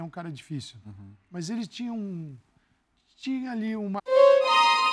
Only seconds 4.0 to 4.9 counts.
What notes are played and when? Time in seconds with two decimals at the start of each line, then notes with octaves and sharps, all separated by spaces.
4.12 C5 C#5
4.45 A#5 C6 D#6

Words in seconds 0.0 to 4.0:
é um cara difícil. Uhum. Mas ele tinha um. Tinha ali uma